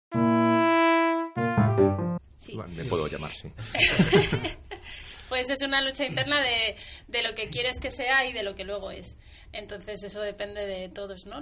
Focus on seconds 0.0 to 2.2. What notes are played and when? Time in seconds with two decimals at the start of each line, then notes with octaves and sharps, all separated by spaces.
0.14 A#2 A#3 E4
1.36 A#2 A#3 F4
1.57 A2 A3
1.67 G4
1.78 G2 G3
1.98 F3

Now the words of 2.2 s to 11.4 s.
Sí. me puedo llamar, sí. pues es una lucha interna de, de, lo que quieres que sea y de lo que luego es. Entonces eso depende de todos, ¿no?